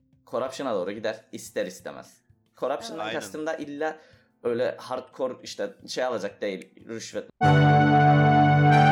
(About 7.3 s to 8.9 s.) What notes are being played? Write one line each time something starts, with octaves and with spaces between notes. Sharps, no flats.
G2 D3 A3 F#5
G2 D3 A3
D3 A3 G5